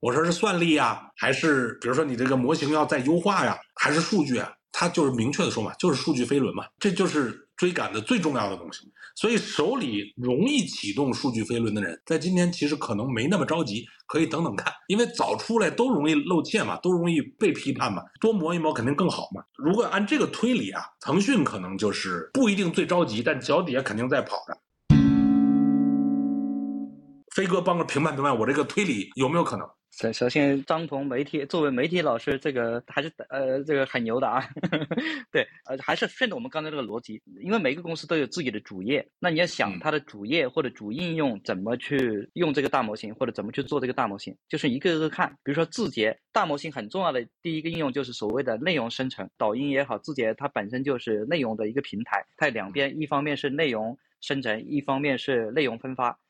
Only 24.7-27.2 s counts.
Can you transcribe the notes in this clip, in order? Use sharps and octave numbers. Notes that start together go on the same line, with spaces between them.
D3 A3 B3 C#4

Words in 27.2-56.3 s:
飞哥帮个评判评判，我这个推理有没有可能？首首先，张鹏媒体作为媒体老师，这个还是呃这个很牛的啊。对，呃还是顺着我们刚才这个逻辑，因为每个公司都有自己的主业，那你要想它的主业或者主应用怎么去用这个大模型，或者怎么去做这个大模型，就是一个个看。比如说字节大模型很重要的第一个应用就是所谓的内容生成，抖音也好，字节它本身就是内容的一个平台，它两边一方面是内容生成，一方面是内容分发。